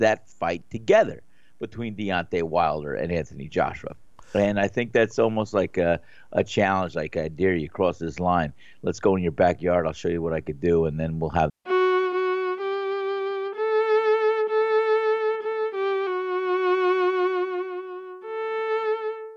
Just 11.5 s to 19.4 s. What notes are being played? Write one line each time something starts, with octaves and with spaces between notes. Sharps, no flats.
F#4
F#4
G4
A4
A4
A4
G4
F#4
A4